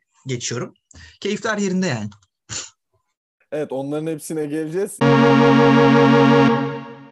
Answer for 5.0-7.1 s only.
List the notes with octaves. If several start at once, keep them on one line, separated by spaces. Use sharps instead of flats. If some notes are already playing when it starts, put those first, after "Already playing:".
C#3 A#3